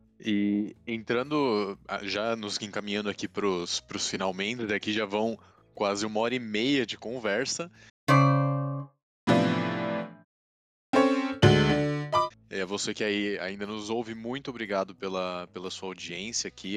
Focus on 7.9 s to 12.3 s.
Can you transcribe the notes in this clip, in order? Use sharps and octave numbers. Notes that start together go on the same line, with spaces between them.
C#3 C5 D5
A2 C3 E3 F3 B3 D4
C4 C#4 A4 C5 C#5
D2 D3 G#3 F#7
D3
D#5 B5 D6